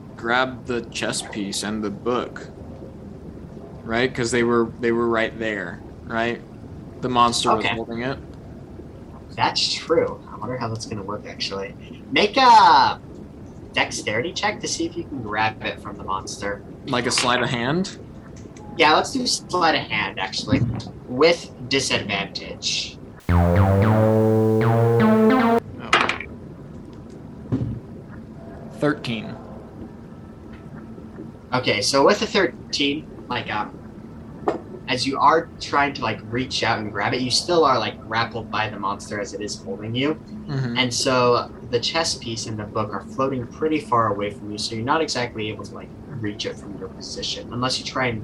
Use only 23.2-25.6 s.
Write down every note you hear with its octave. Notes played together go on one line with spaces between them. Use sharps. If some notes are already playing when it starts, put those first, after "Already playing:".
F2
G2
A2
A#2
A3
C4
A#3